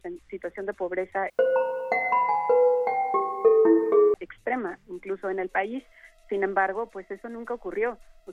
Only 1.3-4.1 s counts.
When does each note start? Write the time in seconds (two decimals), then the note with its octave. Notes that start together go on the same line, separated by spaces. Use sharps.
1.39 C5
1.56 A#5
1.92 F#5
2.12 B5
2.29 G#5
2.49 B4
2.87 G5
3.14 G4
3.45 A4
3.65 E4
3.92 G#4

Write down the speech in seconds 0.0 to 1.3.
en situación de pobreza